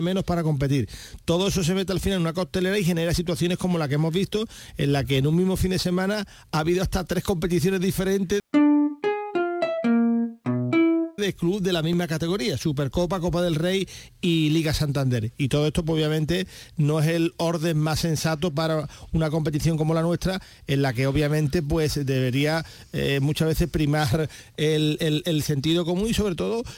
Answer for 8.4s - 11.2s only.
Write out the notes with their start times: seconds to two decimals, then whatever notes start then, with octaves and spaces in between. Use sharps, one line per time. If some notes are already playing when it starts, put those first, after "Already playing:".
8.54 D4
9.04 G#4
9.35 F4
9.62 E5
9.84 A#3
10.46 B2
10.73 E4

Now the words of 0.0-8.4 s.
menos para competir. Todo eso se mete al final en una costelera y genera situaciones como la que hemos visto, en la que en un mismo fin de semana ha habido hasta tres competiciones diferentes